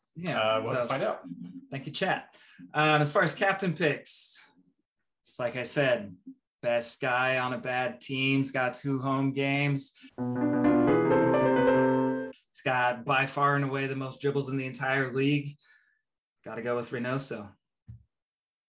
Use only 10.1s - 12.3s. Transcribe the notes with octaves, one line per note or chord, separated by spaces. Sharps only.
B2
B2
D4
B2
D4 F4
B2
E3 G#4 B4
C3
A4 C5
C3
D5
C3
C5
C3 B4
A4 C5
C3